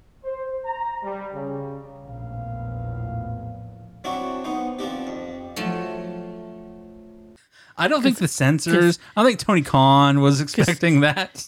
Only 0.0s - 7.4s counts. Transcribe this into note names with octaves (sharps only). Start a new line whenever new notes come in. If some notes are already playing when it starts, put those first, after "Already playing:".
C5
A#5
G3
C#3
A#1 E2 A2 F5
F#3 C4 D4 E4 F#4
B3 D#4 C5
F3 C4 D4 G4
F2
F3 F#3 A3